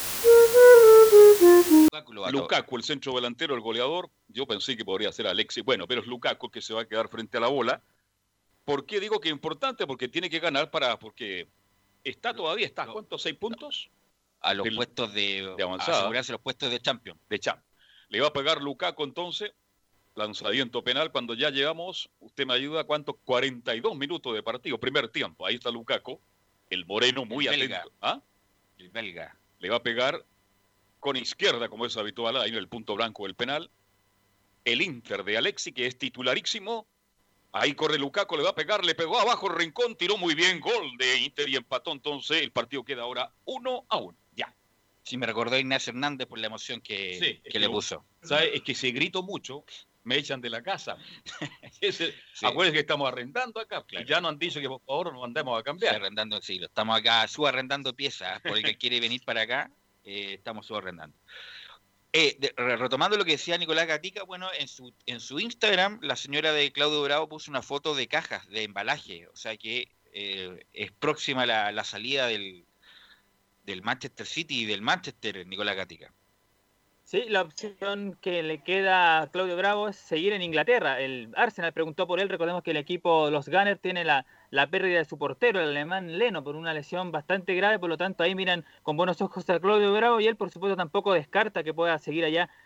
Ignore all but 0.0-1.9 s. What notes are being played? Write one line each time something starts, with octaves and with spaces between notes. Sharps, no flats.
A#4
B4
A#4
A4
G#4
F4
D#4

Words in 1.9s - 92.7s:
Lukaku, el centro delantero, el goleador. Yo pensé que podría ser Alexis. Bueno, pero es Lukaku que se va a quedar frente a la bola ¿Por qué digo que es importante? Porque tiene que ganar para. Porque está todavía, está, ¿cuántos? ¿Seis puntos? A los puestos de, de avanzada. asegurarse los puestos de champion. De champ. Le va a pegar Lukaku entonces, lanzamiento penal, cuando ya llevamos, usted me ayuda, ¿cuántos? 42 minutos de partido, primer tiempo. Ahí está Lukaku, el moreno muy atento. ¿Ah? El belga. Le va a pegar con izquierda, como es habitual, ahí en el punto blanco del penal. El Inter de Alexi, que es titularísimo, Ahí corre Lukaku, le va a pegar, le pegó abajo el rincón, tiró muy bien, gol de Inter y empató. Entonces el partido queda ahora uno a uno. Ya. Sí, me recordó Ignacio Hernández por la emoción que, que le puso. ¿Sabes? Es que se grito mucho, me echan de la casa. Acuérdense que estamos arrendando acá. Ya nos han dicho que por favor nos andemos a cambiar. Sí, arrendando, sí, estamos acá subarrendando piezas. Por el que quiere venir para acá, eh, estamos subarrendando. Eh, retomando lo que decía Nicolás Gatica, bueno, en su, en su Instagram la señora de Claudio Bravo puso una foto de cajas de embalaje, o sea que eh, es próxima la, la salida del, del Manchester City y del Manchester, Nicolás Gatica. Sí, la opción que le queda a Claudio Bravo es seguir en Inglaterra. El Arsenal preguntó por él. Recordemos que el equipo, los Gunners, tiene la, pérdida de su portero, el alemán Leno, por una lesión bastante grave. Por lo tanto, ahí miran con buenos ojos a Claudio Bravo y él, por supuesto, tampoco descarta que pueda seguir allá